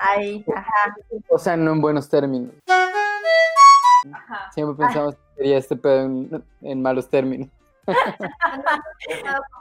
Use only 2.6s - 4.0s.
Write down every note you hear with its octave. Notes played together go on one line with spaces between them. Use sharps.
F#4
G#4
E5
C#6
B5